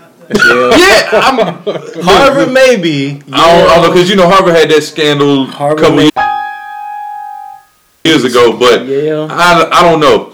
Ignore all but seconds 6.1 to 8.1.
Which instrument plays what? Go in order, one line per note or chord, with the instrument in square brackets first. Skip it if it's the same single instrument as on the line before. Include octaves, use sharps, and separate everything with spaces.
[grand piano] G5 G#5 D#6 G#6